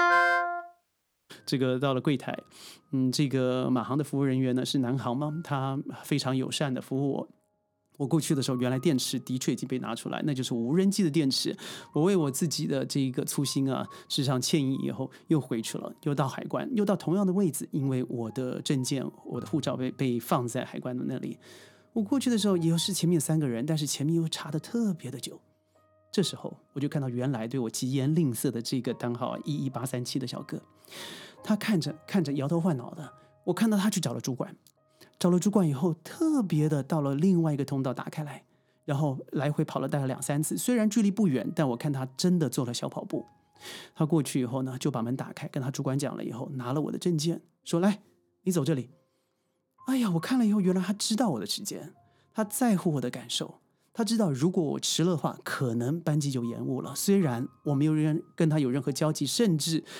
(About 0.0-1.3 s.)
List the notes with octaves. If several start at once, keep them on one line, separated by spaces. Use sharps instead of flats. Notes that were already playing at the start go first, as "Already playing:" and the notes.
Already playing: F4
C5